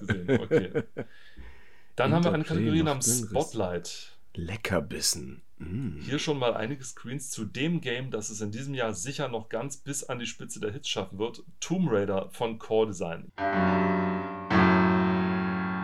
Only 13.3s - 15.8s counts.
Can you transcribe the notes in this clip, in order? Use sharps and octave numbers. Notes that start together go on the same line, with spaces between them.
G2
F#2
G2
F#2 A2